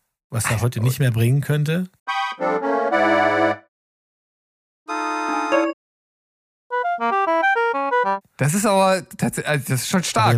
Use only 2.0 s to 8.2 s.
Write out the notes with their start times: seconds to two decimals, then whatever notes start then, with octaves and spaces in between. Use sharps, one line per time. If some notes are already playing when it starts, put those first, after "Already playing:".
2.08 G5 B5 C#6 D#6 G6
2.40 F3 G3 C4 D4 A4
2.61 A3 A#3 C#4
2.91 G#2 E4 D5 F#5
4.89 D#4 F4 A4 D#6
5.28 D4 G#5
5.52 E4 C#5 D5
6.72 B4
6.84 F5
7.00 A#3
7.11 G4
7.27 E4
7.43 G5
7.56 A#4
7.74 C#4
7.92 B4
8.05 G3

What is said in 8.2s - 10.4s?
Das ist aber also das ist schon stark.